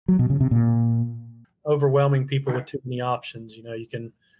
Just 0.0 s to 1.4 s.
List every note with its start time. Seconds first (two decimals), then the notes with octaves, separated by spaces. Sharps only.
0.08 F#3
0.19 B2
0.30 C#3
0.41 C3
0.51 A#2